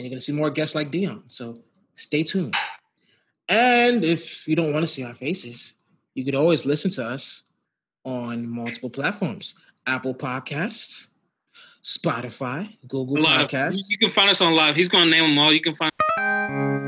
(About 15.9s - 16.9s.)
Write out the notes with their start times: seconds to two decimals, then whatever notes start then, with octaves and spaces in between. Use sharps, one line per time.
16.00 D#5
16.09 E5
16.17 G#3 G5
16.49 C#3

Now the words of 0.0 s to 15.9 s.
you're gonna see more guests like Dion. So stay tuned. And if you don't want to see our faces, you could always listen to us on multiple platforms: Apple Podcasts, Spotify, Google A lot of, Podcasts. you can find us on live. He's gonna name them all. You can find